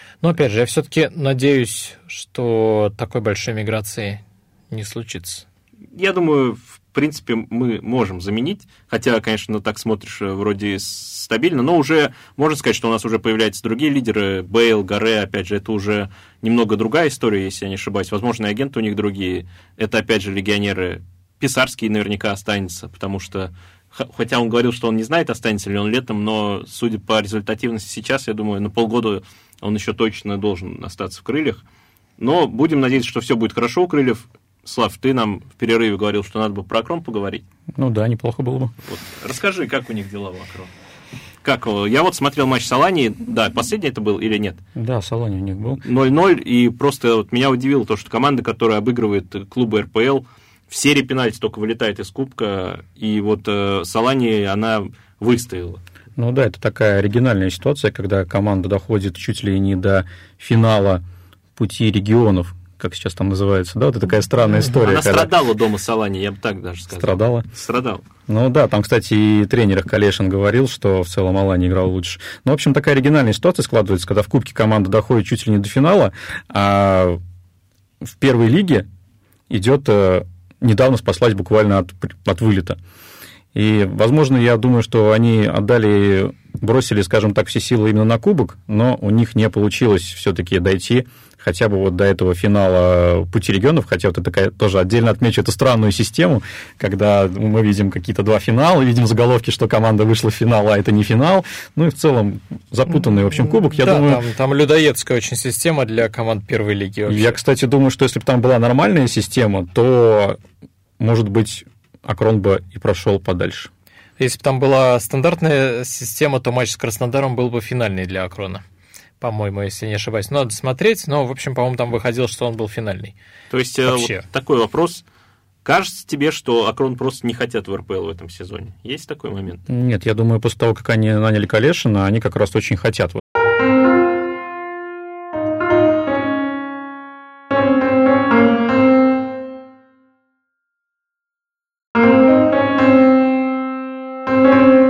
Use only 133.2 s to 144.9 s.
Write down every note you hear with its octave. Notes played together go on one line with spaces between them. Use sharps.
A#4
C4
F4
D#4
F4
D#4
C#4
C#4
C4
C4
C#4
A#3
C4
A#3
C4
D#4
C#4
C4
C4
C#4
C4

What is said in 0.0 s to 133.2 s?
Но, опять же, я все-таки надеюсь, что такой большой миграции не случится. Я думаю, принципе, мы можем заменить, хотя, конечно, ну, так смотришь, э, вроде стабильно, но уже можно сказать, что у нас уже появляются другие лидеры, Бейл, Гаре, опять же, это уже немного другая история, если я не ошибаюсь, возможно, и агенты у них другие, это, опять же, легионеры, Писарский наверняка останется, потому что хотя он говорил, что он не знает, останется ли он летом, но судя по результативности сейчас, я думаю, на полгода он еще точно должен остаться в крыльях. Но будем надеяться, что все будет хорошо у крыльев. Слав, ты нам в перерыве говорил, что надо бы про Акрон поговорить. Ну да, неплохо было бы. Вот. Расскажи, как у них дела в Акрон? Как, я вот смотрел матч Салани, да, последний это был или нет? Да, Салани у них был. 0-0, и просто вот меня удивило то, что команда, которая обыгрывает клубы РПЛ, в серии пенальти только вылетает из кубка, и вот э, Салани, она выстояла. Ну да, это такая оригинальная ситуация, когда команда доходит чуть ли не до финала пути регионов, как сейчас там называется, да, вот такая странная история. Она когда... страдала дома Салани, я бы так даже сказал. Страдала? Страдал. Ну да, там, кстати, и тренер Калешин говорил, что в целом Алани играл лучше. Ну, в общем, такая оригинальная ситуация складывается, когда в Кубке команда доходит чуть ли не до финала, а в первой лиге идет э, недавно спаслась буквально от, от вылета. И, возможно, я думаю, что они отдали, бросили, скажем так, все силы именно на кубок, но у них не получилось все-таки дойти хотя бы вот до этого финала Пути регионов, хотя вот это такая, тоже отдельно отмечу эту странную систему, когда мы видим какие-то два финала, видим заголовки, что команда вышла в финал, а это не финал. Ну и в целом запутанный, в общем, кубок. Я да, думаю... там, там людоедская очень система для команд первой лиги. Вообще. Я, кстати, думаю, что если бы там была нормальная система, то, может быть, Акрон бы и прошел подальше. Если бы там была стандартная система, то матч с Краснодаром был бы финальный для Акрона по-моему, если не ошибаюсь. Надо смотреть, но, в общем, по-моему, там выходил, что он был финальный. То есть, э, Вообще. Вот такой вопрос. Кажется тебе, что Акрон просто не хотят в РПЛ в этом сезоне? Есть такой момент? Нет, я думаю, после того, как они наняли Калешина, они как раз очень хотят в